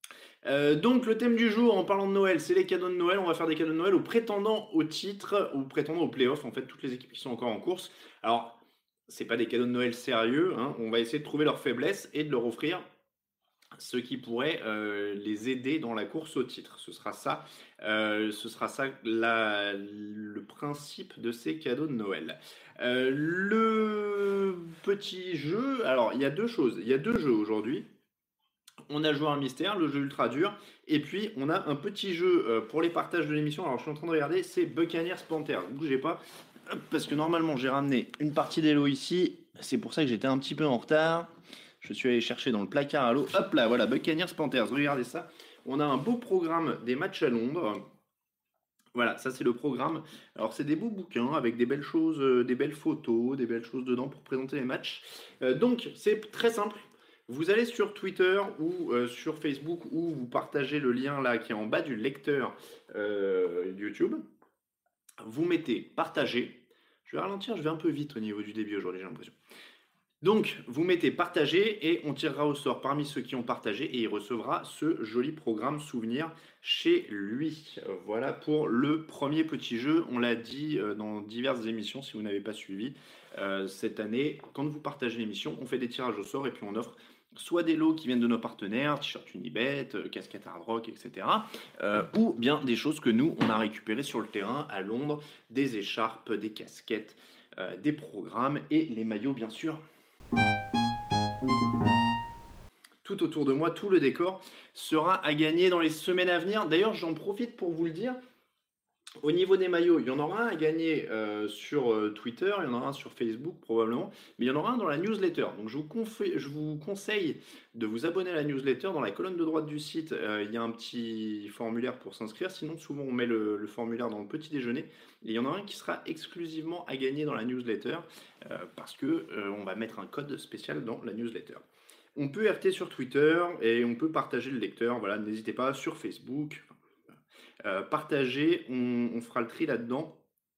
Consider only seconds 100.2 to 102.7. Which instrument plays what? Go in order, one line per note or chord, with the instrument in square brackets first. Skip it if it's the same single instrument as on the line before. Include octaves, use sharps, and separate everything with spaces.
[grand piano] A#2
[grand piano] G#2 [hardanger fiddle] G5
[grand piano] A#2 [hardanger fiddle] G#5
[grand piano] G#2 [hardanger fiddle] G#5
[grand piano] C3
[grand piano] A#2 [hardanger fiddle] C6
[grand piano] A#2
A#2
G#2
[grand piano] A#2 [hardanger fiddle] A#5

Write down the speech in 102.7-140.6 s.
tout autour de moi, tout le décor sera à gagner dans les semaines à venir. D'ailleurs, j'en profite pour vous le dire. Au niveau des maillots, il y en aura un à gagner euh, sur euh, Twitter, il y en aura un sur Facebook probablement, mais il y en aura un dans la newsletter. Donc je vous, conseille de vous abonner à la newsletter. Dans la colonne de droite du site, euh, il y a un petit formulaire pour s'inscrire. Sinon, souvent on met le, formulaire dans le petit déjeuner. Il y en aura un qui sera exclusivement à gagner dans la newsletter parce que on va mettre un code spécial dans la newsletter. On peut RT sur Twitter et on peut partager le lecteur. Voilà, n'hésitez pas sur Facebook. Euh, partager, on, fera le tri là-dedans.